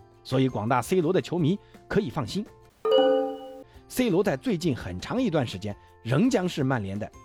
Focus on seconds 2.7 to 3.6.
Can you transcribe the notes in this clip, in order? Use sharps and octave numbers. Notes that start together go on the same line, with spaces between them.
A4
C5
C#4